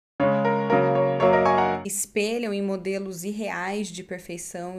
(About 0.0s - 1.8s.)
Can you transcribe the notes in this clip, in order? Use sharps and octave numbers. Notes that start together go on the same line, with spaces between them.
C#3 G#3 C#5
A#4
C#3 F#3 A#3 A#4
C#5
F#2 F#3 A#3 C#5
A#4 D#5
G#5 C#6
F#5 A#5